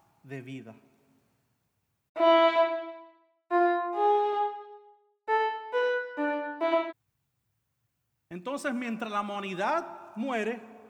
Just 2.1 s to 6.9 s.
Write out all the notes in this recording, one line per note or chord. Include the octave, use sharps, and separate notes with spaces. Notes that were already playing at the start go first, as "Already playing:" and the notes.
E4
F4
G#4
A4
B4
D4
E4